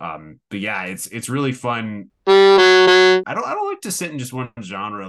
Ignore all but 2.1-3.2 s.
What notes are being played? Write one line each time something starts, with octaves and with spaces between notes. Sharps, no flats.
G3
F#3
F#3